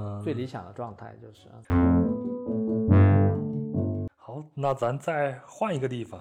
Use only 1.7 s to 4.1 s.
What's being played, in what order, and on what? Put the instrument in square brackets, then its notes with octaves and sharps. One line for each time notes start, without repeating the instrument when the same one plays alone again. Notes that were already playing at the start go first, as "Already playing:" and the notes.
Already playing: [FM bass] F2
[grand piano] A2
B3
B3
A2
A2
[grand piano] G1 [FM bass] G2
[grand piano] D3
A3
D3
G1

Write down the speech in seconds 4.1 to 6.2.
好，那咱再换一个地方。